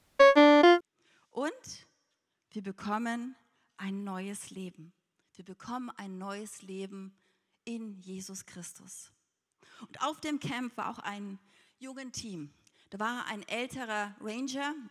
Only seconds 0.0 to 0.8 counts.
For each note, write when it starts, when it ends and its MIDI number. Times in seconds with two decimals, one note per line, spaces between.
0.20 0.30 73
0.36 0.60 62
0.63 0.74 65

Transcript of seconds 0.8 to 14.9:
Und wir bekommen ein neues Leben. Wir bekommen ein neues Leben in Jesus Christus. Und auf dem Camp war auch ein jungen Team. Da war ein älterer Ranger,